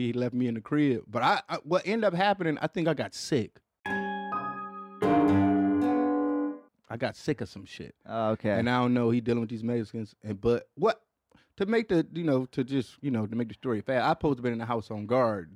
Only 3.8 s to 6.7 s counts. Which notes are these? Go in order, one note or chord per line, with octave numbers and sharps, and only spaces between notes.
G3 C#4 G#5
D#6
D#3 F#3 G#3 A#3 D4 G4 G#4 F5
G2
B3 C#4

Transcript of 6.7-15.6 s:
I got sick of some shit. Oh, okay. And I don't know, he dealing with these Mexicans. And but what to make the you know, to just, you know, to make the story fast, I supposed to been in the house on guard.